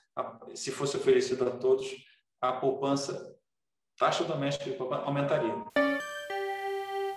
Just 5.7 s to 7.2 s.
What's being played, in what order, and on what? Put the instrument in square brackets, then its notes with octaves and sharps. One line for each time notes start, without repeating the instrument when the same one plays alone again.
[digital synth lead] C#4 [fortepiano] D5
[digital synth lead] G6
G4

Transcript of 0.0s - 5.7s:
a, se fosse oferecido a todos, a poupança, taxa doméstica de poupança aumentaria.